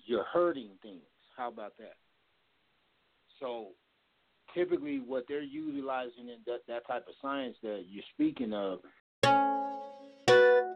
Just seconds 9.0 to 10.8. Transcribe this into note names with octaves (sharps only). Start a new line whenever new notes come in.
C#4
F#4 B4 A6